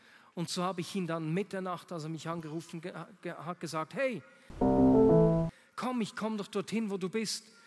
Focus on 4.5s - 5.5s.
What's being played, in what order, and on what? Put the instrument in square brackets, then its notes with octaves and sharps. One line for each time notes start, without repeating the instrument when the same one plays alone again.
[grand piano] C2
C3
A3
E3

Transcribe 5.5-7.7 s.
komm, ich komme doch dorthin, wo du bist.